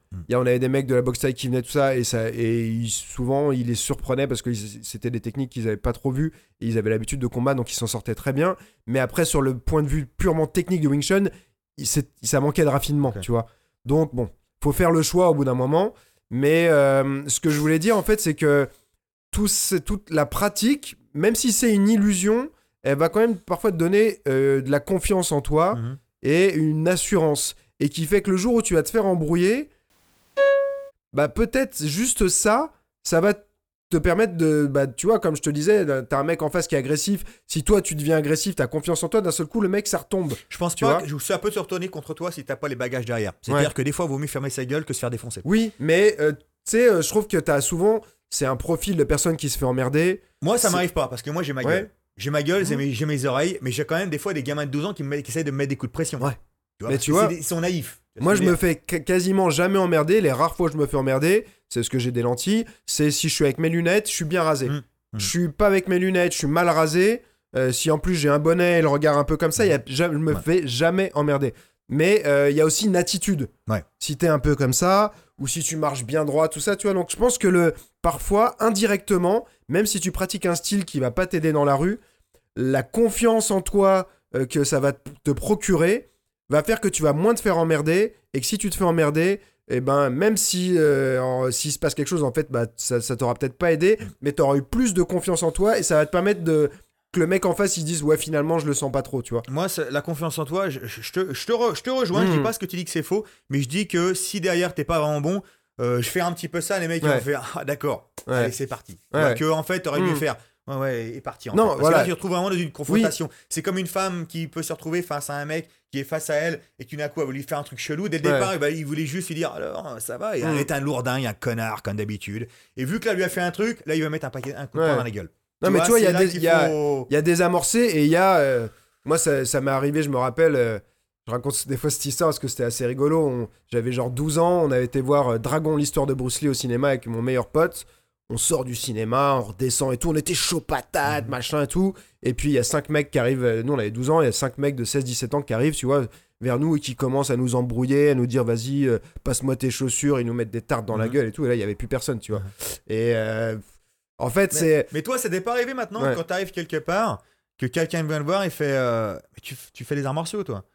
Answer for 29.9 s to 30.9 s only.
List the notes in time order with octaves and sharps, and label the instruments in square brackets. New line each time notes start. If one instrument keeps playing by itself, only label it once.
[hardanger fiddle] C#5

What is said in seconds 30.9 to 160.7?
bah peut-être juste ça, ça va te permettre de, bah, tu vois, comme je te disais, t'as un mec en face qui est agressif. Si toi tu deviens agressif, t'as confiance en toi, d'un seul coup le mec ça retombe. Je pense Tu pas vois que ça peut se retourner contre toi si t'as pas les bagages derrière. C'est-à-dire que des fois, il vaut mieux fermer sa gueule que se faire défoncer. Oui, mais euh, sais, euh, je trouve que t'as souvent, c'est un profil de personne qui se fait emmerder. Moi, ça m'arrive pas parce que moi, j'ai ma Ouais. J'ai ma gueule, j'ai mes, j'ai mes oreilles, mais j'ai quand même des fois des gamins de 12 ans qui, me mettent- qui essayent de me mettre des coups de pression. Ouais. Tu vois, Mais parce tu vois, des- ils sont naïfs. Moi, je me fais qu- quasiment jamais emmerder. Les rares fois où je me fais emmerder, c'est ce que j'ai des lentilles. C'est si je suis avec mes lunettes, je suis bien rasé. Mm. Mm. Je suis pas avec mes lunettes, je suis mal rasé. Euh, si en plus j'ai un bonnet et le regard un peu comme ça, y a, ja- je me Ouais. fais jamais emmerder. Mais euh, il y a aussi une attitude. Ouais. Si t'es un peu comme ça, ou si tu marches bien droit, tout ça, tu vois. Donc je pense que le parfois, indirectement, même si tu pratiques un style qui va pas t'aider dans la rue, la confiance en toi euh, que ça va te procurer va faire que tu vas moins te faire emmerder et que si tu te fais emmerder, et ben même si euh, s'il se passe quelque chose en fait, bah ça, ça t'aura peut-être pas aidé, mais t'auras eu plus de confiance en toi et ça va te permettre de que le mec en face il dise ouais finalement je le sens pas trop, tu vois. Moi, la confiance en toi, je, je- je te, je, te re- je te rejoins. Je Mhm. dis pas ce que tu dis que c'est faux, mais je dis que si derrière t'es pas vraiment bon, euh, je fais un petit peu ça, les mecs ils vont faire Ah, d'accord, allez, c'est parti. Que en fait, t'aurais mieux Mhm. faire. Ouais, ouais, et parti. En Non, fait. Parce voilà. que là, tu te retrouves vraiment dans une confrontation. C'est comme une femme qui peut se retrouver face à un mec qui est face à elle et qui d'un coup, elle veut lui faire un truc chelou. Dès le Ouais. départ, eh ben, il voulait juste lui dire Alors, ça va, elle est un lourdin, il a un connard, comme d'habitude. Et vu que là, lui a fait un truc, là, il va mettre un, paquet, un coup de Ouais. poing dans la gueule. Non mais tu vois il y a des il y a- faut- il y a des amorcés et il y a. euh, moi, ça, ça m'est arrivé, je me rappelle. euh, je raconte des fois cette histoire parce que c'était assez rigolo. on- J'avais genre 12 ans, on avait été voir euh, Dragon, l'histoire de Bruce Lee au cinéma avec mon meilleur pote. On sort du cinéma, on redescend et tout. On était chaud patate, Mhm. machin et tout. Et puis il y a 5 mecs qui arrivent. euh, Nous, on avait 12 ans, il y a 5 mecs de 16-17 ans qui arrivent, tu vois, vers nous et qui commencent à nous embrouiller, à nous dire vas-y, euh, passe-moi tes chaussures. Ils nous mettent des tartes dans la Mhm. gueule et tout. Et là, il y avait plus personne, tu vois. Et euh, en fait, Mais- c'est. Mais toi, ça t'est pas arrivé maintenant Ouais. quand t'arrives quelque part, que quelqu'un vient te voir et fait euh, tu, tu fais des arts martiaux, toi